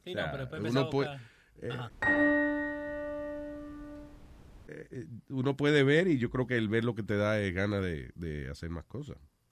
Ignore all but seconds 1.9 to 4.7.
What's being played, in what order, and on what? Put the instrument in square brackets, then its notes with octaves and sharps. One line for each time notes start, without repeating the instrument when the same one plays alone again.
[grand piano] D4 A#6